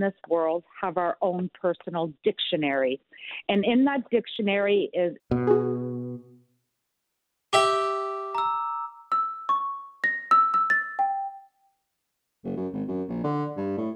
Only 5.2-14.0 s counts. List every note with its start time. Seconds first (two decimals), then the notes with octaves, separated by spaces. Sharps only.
5.31 B2
5.47 F#4 G#4
7.53 G4 E5 D6
8.35 A#5 E6
9.12 E6
9.49 C#6
10.04 A#6
10.31 E6
10.54 E6
10.70 A6
10.99 G5
12.44 F#1
12.57 F#2
12.73 G#1
12.88 F#2
13.08 A#1
13.24 D3
13.57 G2
13.77 A2